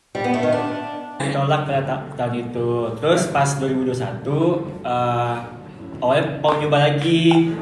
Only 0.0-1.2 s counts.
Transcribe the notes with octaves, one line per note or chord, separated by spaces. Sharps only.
G3
B3
A3
D#3
D4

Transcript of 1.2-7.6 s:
ditolak pada ta- tahun itu terus pas 2021 eh awalnya mau nyoba lagi